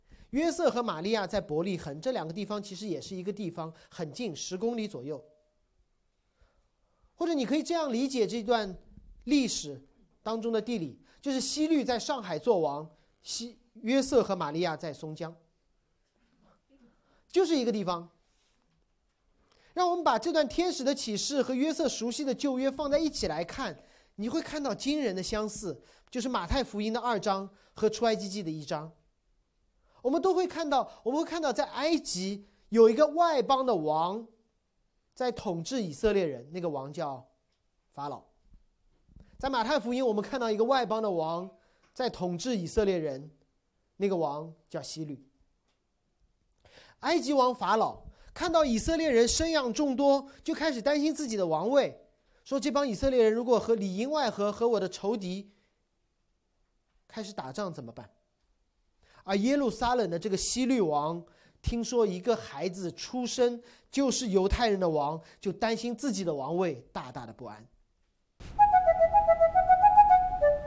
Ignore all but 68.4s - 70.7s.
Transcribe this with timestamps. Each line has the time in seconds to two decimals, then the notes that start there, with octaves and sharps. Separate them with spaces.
68.59 G#5
68.72 F#5
68.86 E5
69.00 E5
69.13 G#5
69.27 E5
69.41 E5
69.54 F#5
69.68 F#5
69.82 G#5
69.96 G#5
70.09 F#5
70.41 D5